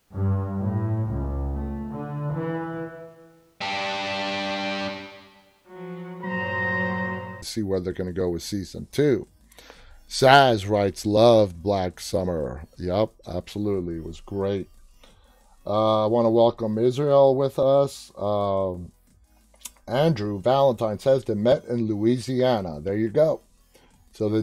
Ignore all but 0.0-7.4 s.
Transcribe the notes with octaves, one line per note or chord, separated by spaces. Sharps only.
G2
A2
C#2
A3
D3
E3
G3 D4
F3 F#3
G2 A#2 F#3 C5 A#5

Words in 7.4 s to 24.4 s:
see where they're going to go with season two. Saz writes, loved Black Summer. Yep, absolutely. It was great. Uh, I want to welcome Israel with us. Um, Andrew Valentine says they met in Louisiana. There you go. So they